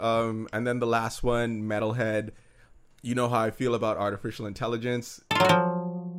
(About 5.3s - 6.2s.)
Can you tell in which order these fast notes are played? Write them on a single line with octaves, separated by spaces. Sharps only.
A4 F4 F#3 F#4 F3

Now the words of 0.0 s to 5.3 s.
Um, and then the last one, Metalhead. You know how I feel about artificial intelligence.